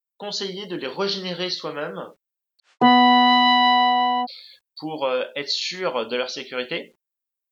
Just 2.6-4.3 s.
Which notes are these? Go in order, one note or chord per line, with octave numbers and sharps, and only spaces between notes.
B3 B5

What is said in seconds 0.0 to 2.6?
conseillé de les régénérer soi-même